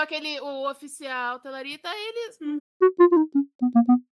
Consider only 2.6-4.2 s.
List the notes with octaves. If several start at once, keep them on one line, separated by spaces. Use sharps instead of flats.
F#4
F4
F4
D#4
C#4
B3
A#3
B3